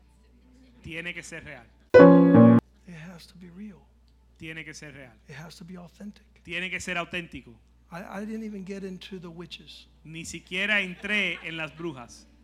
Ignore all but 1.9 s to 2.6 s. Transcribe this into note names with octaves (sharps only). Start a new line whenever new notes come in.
B4
F3 C#4 C#5
A#2